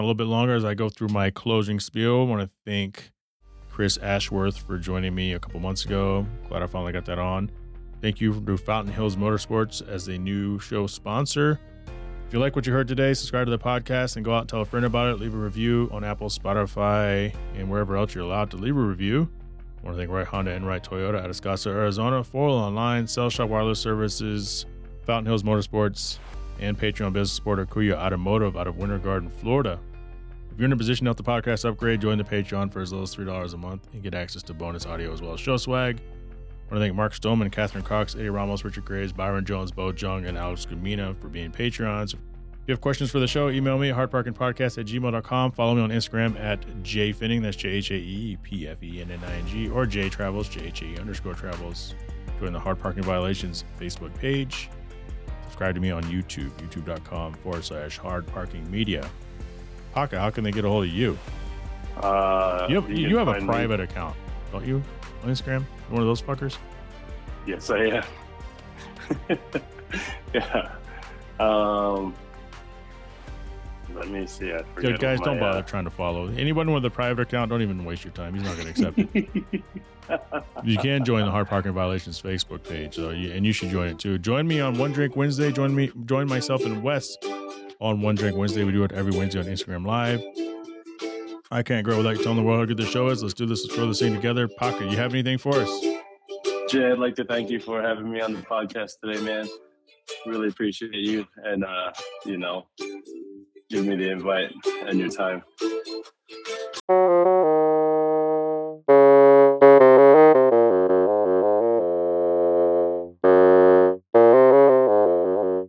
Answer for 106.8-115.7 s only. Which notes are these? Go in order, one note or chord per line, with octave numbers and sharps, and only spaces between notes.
F#3
F3
F#3
D#3
C#3
C#3
C3
C#3
D#3
C3
A#2
F#2
F#2
G#2
F#2
G#2
A#2
F2
F#2
A#2
C3
C#3
C3
G#2
F2
F#2
G#2
F#2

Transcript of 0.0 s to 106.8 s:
little bit longer as I go through my closing spiel. I want to thank Chris Ashworth for joining me a couple months ago. Glad I finally got that on. Thank you to Fountain Hills Motorsports as a new show sponsor. If you like what you heard today, subscribe to the podcast and go out and tell a friend about it. Leave a review on Apple, Spotify, and wherever else you're allowed to leave a review. I want to thank Wright Honda and Wright Toyota out of Scottsdale, Arizona. Foil Online, Cell Shop Wireless Services, Fountain Hills Motorsports, and Patreon business supporter Kuya Automotive out of Winter Garden, Florida. If you're in a position to help the podcast upgrade, join the Patreon for as little as $3 a month and get access to bonus audio as well as show swag. I want to thank Mark Stoneman, Catherine Cox, Eddie Ramos, Richard Graves, Byron Jones, Bo Jung, and Alex Gumina for being Patreons. If you have questions for the show, email me at hardparkingpodcast at gmail.com. Follow me on Instagram at JhaePfenning, that's J H A E P F E N N I N G, or Jhae Travels, J H A E underscore travels. Join the Hard Parking Violations Facebook page. Subscribe to me on YouTube, youtube.com forward slash hard parking media. How can they get a hold of you? Uh, You have, you, can have a find me- private account, don't you, on Instagram? One of those fuckers? Yes, I am. yeah. Um, let me see. I Good guys, don't bother trying to follow. Anyone with a private account, don't even waste your time. He's not going to accept it. You can join the Hard Parking Violations Facebook page, though, and you should join it too. Join me on One Drink Wednesday. Join me, join myself and Wes on One Drink Wednesday. We do it every Wednesday on Instagram Live. I can't grow without telling the world how good the show is. Let's do this. Let's grow this thing together. Pocket, you have anything for us? Jhae, I'd like to thank you for having me on the podcast today, man. Really appreciate you and, uh, you know, give me the invite and your time.